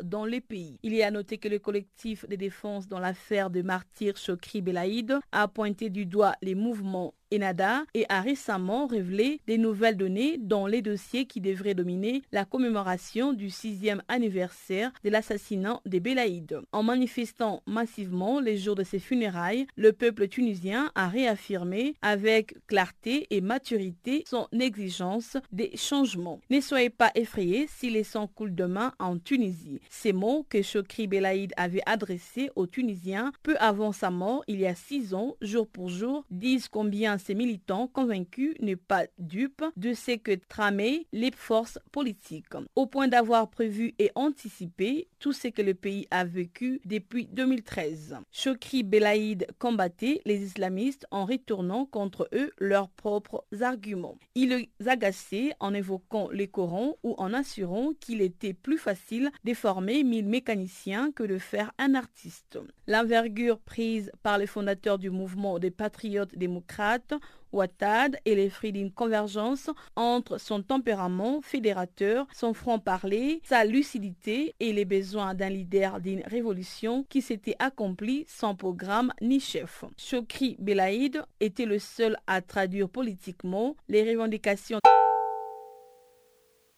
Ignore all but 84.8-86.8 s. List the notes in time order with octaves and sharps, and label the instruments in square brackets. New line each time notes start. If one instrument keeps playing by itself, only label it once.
[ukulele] A4 B4 G5 A5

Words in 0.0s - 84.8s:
dans les pays. Il y a noté que le collectif de défense dans l'affaire de martyr Chokri Belaïd a pointé du doigt les mouvements Enada et a récemment révélé des nouvelles données dans les dossiers qui devraient dominer la commémoration du sixième anniversaire de l'assassinat des Belaïdes. En manifestant massivement les jours de ses funérailles, le peuple tunisien a réaffirmé avec clarté et maturité son exigence des changements. Ne soyez pas effrayés si les sangs coulent demain en Tunisie. Ces mots que Chokri Belaïd avait adressés aux Tunisiens peu avant sa mort il y a six ans, jour pour jour, disent combien ces militants convaincus n'est pas dupes de ce que tramaient les forces politiques, au point d'avoir prévu et anticipé tout ce que le pays a vécu depuis 2013. Chokri Belaïd combattait les islamistes en retournant contre eux leurs propres arguments. Il les agaçait en évoquant les Corans ou en assurant qu'il était plus facile de former mille mécaniciens que de faire un artiste. L'envergure prise par les fondateurs du mouvement des patriotes démocrates fatto Ouattad et les fruits d'une convergence entre son tempérament fédérateur, son franc-parler, sa lucidité et les besoins d'un leader d'une révolution qui s'était accomplie sans programme ni chef. Chokri Belaïd était le seul à traduire politiquement les revendications